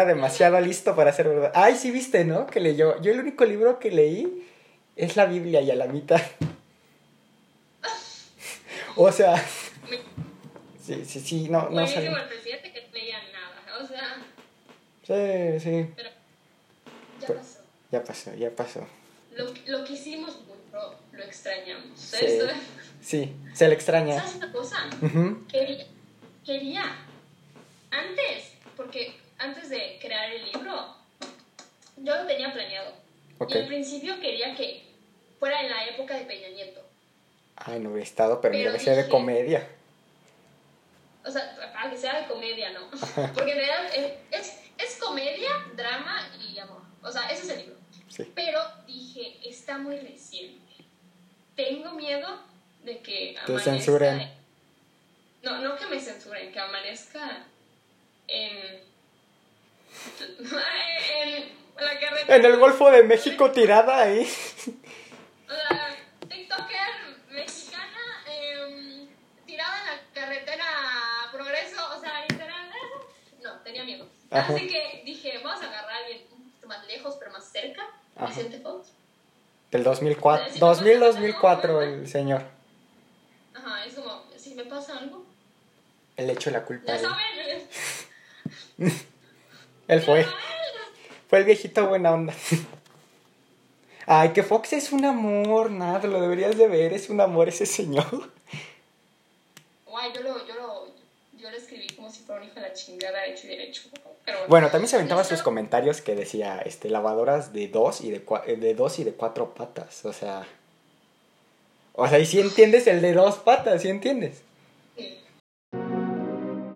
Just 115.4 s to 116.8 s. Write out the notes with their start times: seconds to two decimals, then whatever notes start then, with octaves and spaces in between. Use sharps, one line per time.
115.73 C3 F#3 A#3 F#4
116.17 G3 C4 D#4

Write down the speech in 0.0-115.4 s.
demasiado listo para ser verdad. Ay, sí, viste, ¿no? Que leyó. Yo el único libro que leí es la Biblia y a la mitad. O sea. Sí, sí, sí, no, no el presidente que leía nada, o sea, Sí, sí. pero ya pasó. Ya pasó, ya pasó. Lo, lo que hicimos mucho, lo extrañamos. Sí. Sí, se le extraña. ¿Sabes una cosa? Quería, quería, antes, porque antes de crear el libro, yo lo tenía planeado. Ok. Y al principio quería que fuera en la época de Peña Nieto. Ay, no hubiera estado, pero, Pero mira, sea de comedia. O sea, para que sea de comedia, ¿no? Porque en realidad es, es, es comedia, drama y amor. O sea, ese es el libro. Sí. Pero dije, está muy reciente. Tengo miedo de que Te amanezca... censuren. No, no que me censuren, que amanezca en... en la carretera. En el Golfo de México tirada ahí. O sea, TikToker mexicana em, tirada en la carretera Progreso, o sea, literal. No, tenía miedo. Ajá. Así que dije, vamos a agarrar a alguien un poquito más lejos, pero más cerca. Vicente Fox. Del 2004. Sí, sí, 2000-2004 el señor. Ajá, es como, si me pasa algo, Él le echó la culpa. ya saben. Él fue. Fue el viejito buena onda. Ay, que Fox es un amor, nada, lo deberías de ver, es un amor ese señor. Guay, yo lo, yo lo, yo lo escribí como si fuera un hijo de la chingada hecho y derecho. Pero Bueno, también se aventaba sus comentarios que decía, este, lavadoras de dos y de, cua- de dos y de cuatro patas, o sea... O sea, y si entiendes el de dos patas, ¿sí entiendes? Sí,